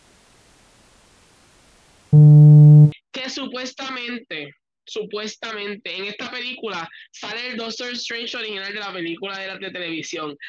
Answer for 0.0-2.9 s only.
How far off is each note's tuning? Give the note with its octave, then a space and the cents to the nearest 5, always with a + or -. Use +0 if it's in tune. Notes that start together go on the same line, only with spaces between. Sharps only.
D3 +30